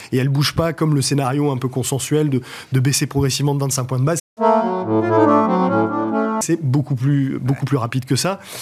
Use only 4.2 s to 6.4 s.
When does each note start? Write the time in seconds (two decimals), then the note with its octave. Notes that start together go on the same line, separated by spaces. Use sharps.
4.39 A3 A#3
4.61 F#3
4.82 A2
5.01 A2 F4
5.09 E4
5.16 D#4
5.24 A3 D4
5.46 F#3 C4
5.59 C4
5.67 A2 C#4
5.89 A2 D4
6.10 A3 C#4